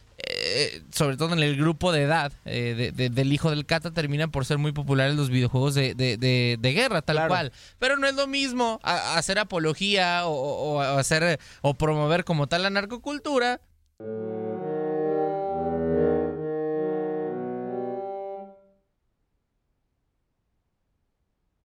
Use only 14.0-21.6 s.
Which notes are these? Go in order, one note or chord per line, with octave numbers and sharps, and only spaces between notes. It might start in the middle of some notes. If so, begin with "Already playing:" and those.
Already playing: A2
F#3
D#3
G3
E2
D#3
D#3
F#3
B2
G3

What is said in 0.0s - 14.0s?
eh, sobre todo en el grupo de edad eh, de- de- del hijo del Cata, terminan por ser muy populares los videojuegos de, de- guerra, tal Claro. cual. Pero no es lo mismo a- hacer apología o, o- o hacer o promover como tal la narcocultura